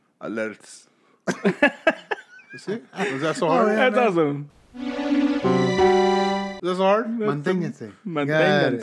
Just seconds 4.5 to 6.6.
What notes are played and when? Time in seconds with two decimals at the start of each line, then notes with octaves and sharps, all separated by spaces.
4.73 B3 C#4 D4
5.44 C3 F#3 D5 B5 B6
5.78 G3 F#4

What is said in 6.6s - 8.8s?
Is that so hard? manténganse. Got it.